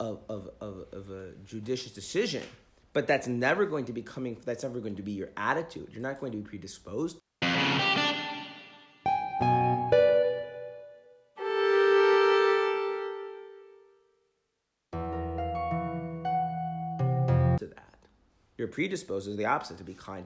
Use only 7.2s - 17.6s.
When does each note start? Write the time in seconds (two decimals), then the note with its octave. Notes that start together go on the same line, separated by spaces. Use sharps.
7.43 F2
7.56 F2 C#3
7.79 G4
7.97 D4
9.06 G5 G#5
9.39 F#2 B2 G#5
9.92 B4 D5
11.41 G4 A4 A#4
14.93 E2
15.12 A#4
15.38 F5
15.55 C#6
15.71 E3
16.25 F#5
16.99 C3
17.28 F2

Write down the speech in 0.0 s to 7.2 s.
of of, of, of a judicious decision. But that's never going to be coming. That's never going to be your attitude. You're not going to be predisposed